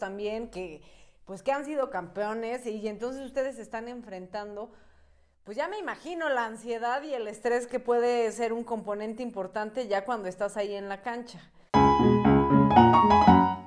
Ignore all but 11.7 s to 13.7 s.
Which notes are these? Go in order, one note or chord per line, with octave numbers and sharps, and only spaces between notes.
C#2 G#5 B5
B2 G#3
C#2
C#3 G#3
G#5
A#2 F#5 A#5
A#5 C#6
G#3
G#5 B5
B5
F#2 F#5 A#5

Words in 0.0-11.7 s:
también que, pues que han sido campeones y entonces ustedes están enfrentando pues ya me imagino la ansiedad y el estrés que puede ser un componente importante ya cuando estás ahí en la cancha.